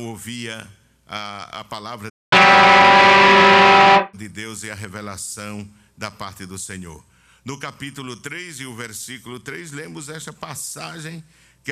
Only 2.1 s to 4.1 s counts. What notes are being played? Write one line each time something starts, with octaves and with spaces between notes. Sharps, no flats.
F#3 G3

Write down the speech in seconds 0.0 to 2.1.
ouvia a, a palavra